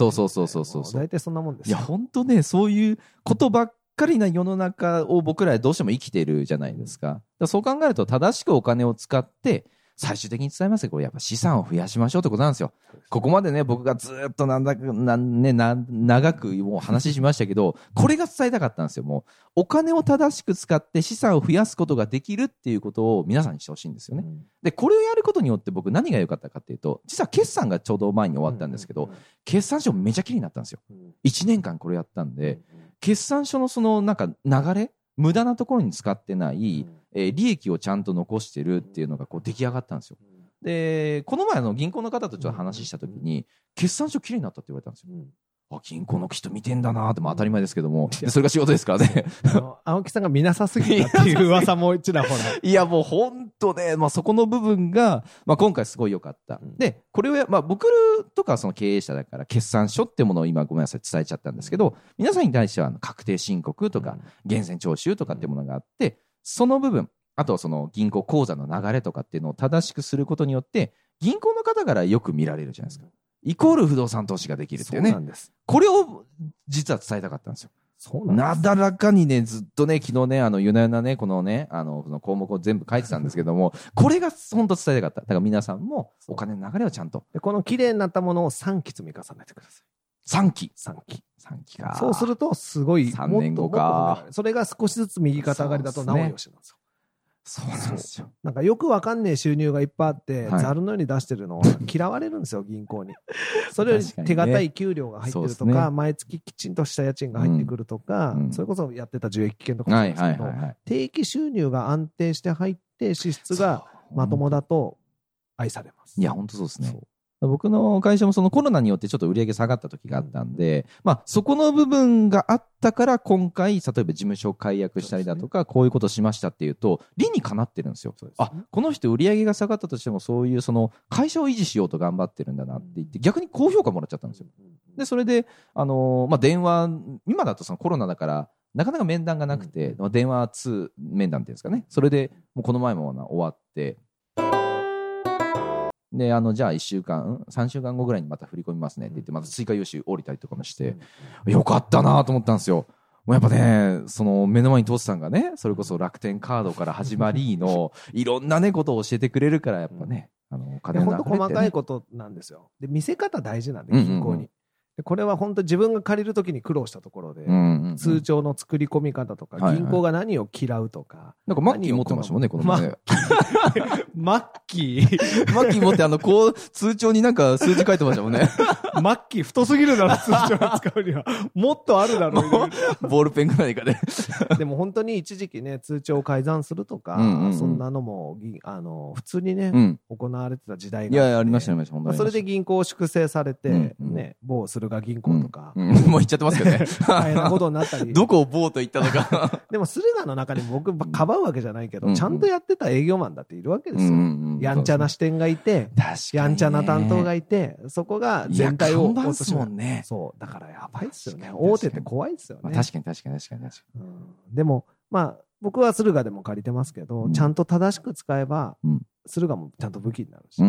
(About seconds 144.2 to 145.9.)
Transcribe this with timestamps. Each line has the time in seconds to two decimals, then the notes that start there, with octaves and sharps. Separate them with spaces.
144.37 A2 G3 C4 E4
144.52 G4
145.25 F#4
145.40 E4
145.55 D2 D3 G3 E4